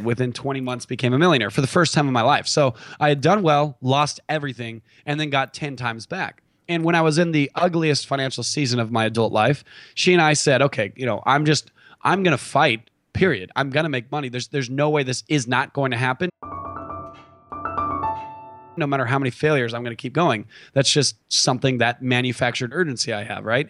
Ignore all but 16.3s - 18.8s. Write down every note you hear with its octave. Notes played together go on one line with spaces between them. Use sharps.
D6
C#6
D6
E6
D6
D6
E6
D6
C#6
A5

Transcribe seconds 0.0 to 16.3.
Within 20 months, became a millionaire for the first time in my life. So I had done well, lost everything, and then got 10 times back. And when I was in the ugliest financial season of my adult life, she and I said, okay, you know, I'm just, I'm going to fight. Period. I'm going to make money. There's, there's no way this is not going to happen.